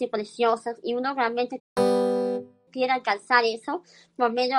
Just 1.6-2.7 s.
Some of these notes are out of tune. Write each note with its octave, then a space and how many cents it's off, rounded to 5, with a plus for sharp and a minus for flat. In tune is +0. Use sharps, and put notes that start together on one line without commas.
G3 +5 B3 +0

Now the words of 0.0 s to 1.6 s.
y preciosas y uno realmente